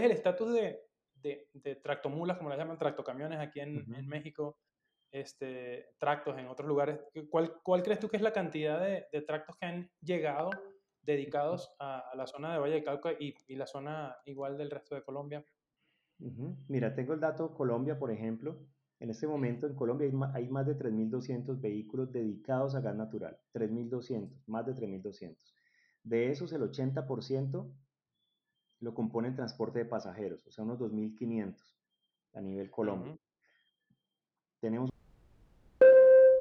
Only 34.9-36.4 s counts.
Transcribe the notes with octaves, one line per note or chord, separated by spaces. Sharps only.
C5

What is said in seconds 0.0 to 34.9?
es el estatus de, de, de, tractomulas, como las llaman, tractocamiones aquí en, en México? Este, tractos en otros lugares. ¿Cuál, ¿Cuál crees tú que es la cantidad de, de tractos que han llegado dedicados a, la zona de Valle de Cauca y, y, la zona igual del resto de Colombia. Mira, tengo el dato Colombia, por ejemplo. En este momento en Colombia hay, más de 3.200 vehículos dedicados a gas natural. 3.200, más de 3.200. De esos, el 80% lo compone el transporte de pasajeros, o sea, unos 2.500 a nivel Colombia. Tenemos